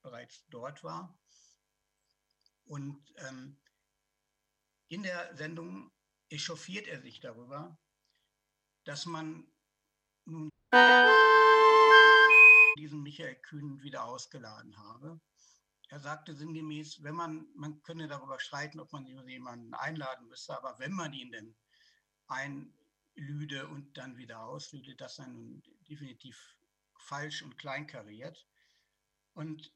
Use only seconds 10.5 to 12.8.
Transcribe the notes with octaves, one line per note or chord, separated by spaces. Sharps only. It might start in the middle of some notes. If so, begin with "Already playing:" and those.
B3 A#5 G6
A4 C6
G6
D#7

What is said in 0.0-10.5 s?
bereits dort war. Und ähm, in der Sendung echauffiert er sich darüber, dass man nun